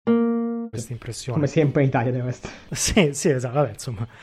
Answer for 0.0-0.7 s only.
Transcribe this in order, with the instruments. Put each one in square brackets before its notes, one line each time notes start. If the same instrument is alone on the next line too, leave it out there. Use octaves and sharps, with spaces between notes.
[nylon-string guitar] A#3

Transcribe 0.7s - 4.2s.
questa impressione. Come sempre in Italia del resto. Sì, sì, esatto, vabbè, insomma,